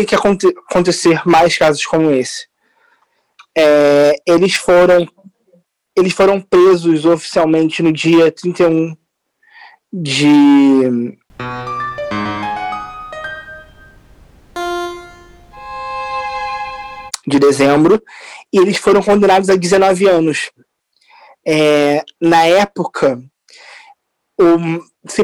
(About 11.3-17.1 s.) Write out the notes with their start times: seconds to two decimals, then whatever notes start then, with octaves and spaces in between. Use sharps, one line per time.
11.39 B2
11.67 D6
11.80 A6
11.98 D5
12.11 G#2
12.25 G#2
12.43 G#5
12.56 F#5
12.72 D#6
13.13 D#5
13.24 G6
14.56 F4
15.57 C5 G#5